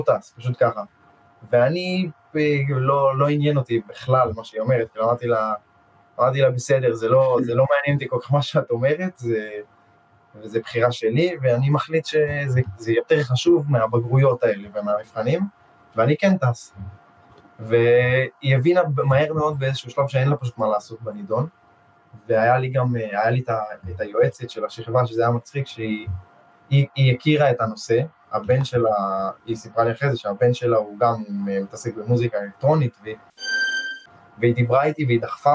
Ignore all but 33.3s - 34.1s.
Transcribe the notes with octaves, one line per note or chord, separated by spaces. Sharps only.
G6